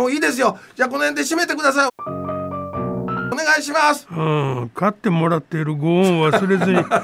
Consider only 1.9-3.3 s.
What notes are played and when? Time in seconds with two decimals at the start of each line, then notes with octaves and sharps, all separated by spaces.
1.99 D6
2.06 F#2 C#3 F#3 D#5 D#6
2.24 D6
2.28 D#5 D#6
2.51 D5 D6
2.73 C2 B2 F#3 D5 D6
3.08 E6
3.17 F6